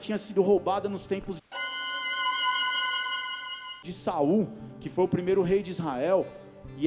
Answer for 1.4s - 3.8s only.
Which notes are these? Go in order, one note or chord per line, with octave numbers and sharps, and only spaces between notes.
C6 F#6